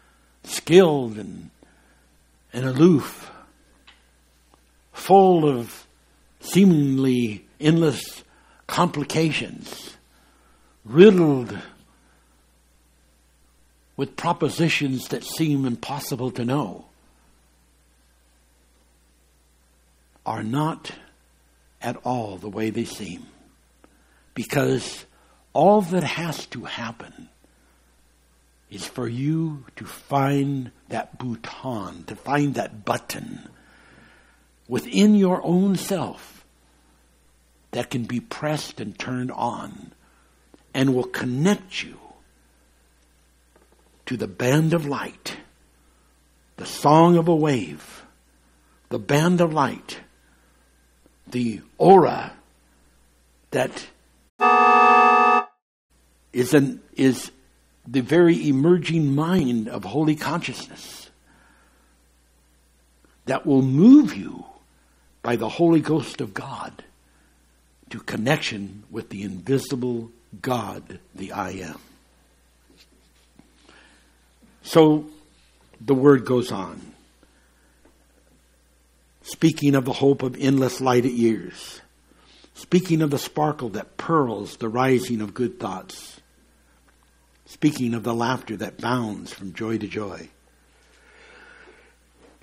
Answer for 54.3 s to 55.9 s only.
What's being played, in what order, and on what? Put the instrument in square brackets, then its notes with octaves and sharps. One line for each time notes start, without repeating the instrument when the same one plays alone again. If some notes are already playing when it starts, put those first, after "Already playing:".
[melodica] A#3 B3 G#4 A5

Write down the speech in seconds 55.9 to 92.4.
is an, is the very emerging mind of holy consciousness that will move you by the Holy Ghost of God to connection with the invisible God, the I am. So the word goes on. Speaking of the hope of endless lighted years Speaking of the sparkle that pearls the rising of good thoughts. Speaking of the laughter that bounds from joy to joy.